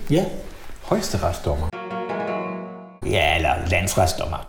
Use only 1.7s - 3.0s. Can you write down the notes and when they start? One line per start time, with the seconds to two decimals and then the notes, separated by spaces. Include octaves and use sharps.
1.73 F#3 A#3
1.91 F#3 A#3
2.09 E3 G#3
2.20 E3
2.27 F#3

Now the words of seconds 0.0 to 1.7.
Ja. Højesteretsdommer?